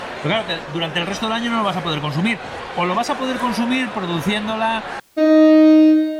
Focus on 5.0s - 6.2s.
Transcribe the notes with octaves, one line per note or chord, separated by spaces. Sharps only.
D#4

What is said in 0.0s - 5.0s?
Pero claro, durante el resto del año no lo vas a poder consumir. O lo vas a poder consumir produciéndola